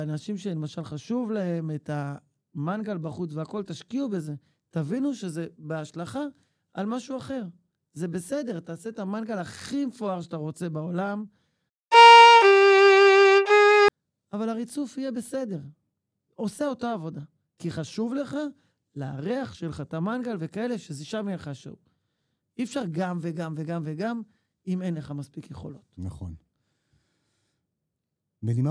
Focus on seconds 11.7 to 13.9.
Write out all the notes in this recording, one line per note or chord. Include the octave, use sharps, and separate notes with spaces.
A#4
G4
G#4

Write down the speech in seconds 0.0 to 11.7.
אנשים שלמשל חשוב להם את המנגל בחוץ והכל, תשקיעו בזה. תבינו שזה בהשלכה על משהו אחר. זה בסדר, תעשה את המנגל הכי מפואר שאתה רוצה בעולם,